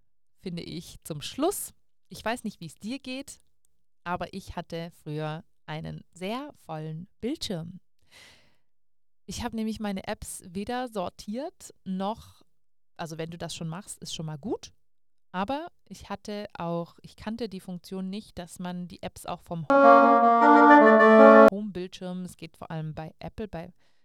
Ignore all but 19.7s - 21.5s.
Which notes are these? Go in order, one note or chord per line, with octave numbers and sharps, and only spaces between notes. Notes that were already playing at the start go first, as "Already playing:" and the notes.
Already playing: C#4
A#3
A#3
A#3
D4 A#4
A#4
D4
D5
A3 D5
A3 D5
C#4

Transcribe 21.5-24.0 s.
Home-Bildschirm, es geht vor allem bei Apple, bei